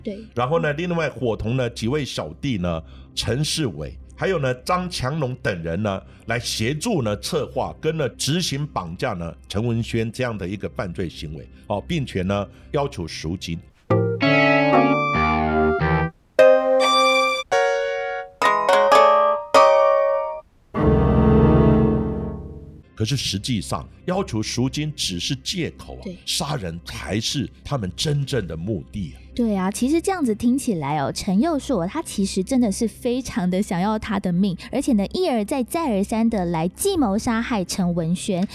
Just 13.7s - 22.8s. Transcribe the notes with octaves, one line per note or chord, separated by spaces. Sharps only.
A2 F3 G4 A#4
D3 C#4 E5
A#3 C4 F#4 D6
D#2
G4 F5
D#2 E3 G4
C4 C5 D#5
D6
A#4 C#5 F#5
E3 G#3 D#6 A#6
G#3 F#4 C#5 A#5
A3 G#4 D5 D6
G4 C#5 D#5 A#5 C#6 D6
F1 C#2 D#3 A3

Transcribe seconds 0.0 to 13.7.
对，然后呢，另外伙同呢几位小弟呢，陈世伟，还有呢张强龙等人呢，来协助呢策划跟呢执行绑架呢陈文轩这样的一个犯罪行为哦，并且呢要求赎金。